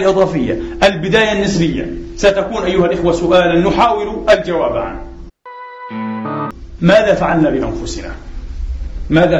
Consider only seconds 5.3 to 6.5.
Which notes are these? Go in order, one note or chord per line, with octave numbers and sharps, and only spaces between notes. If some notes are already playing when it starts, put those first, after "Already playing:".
B4
A2
D3 A3 D#4